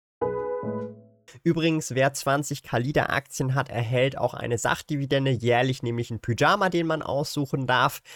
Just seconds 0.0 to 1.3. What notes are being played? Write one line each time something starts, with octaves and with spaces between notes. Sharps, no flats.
B1 G#4 B4
A2 G#3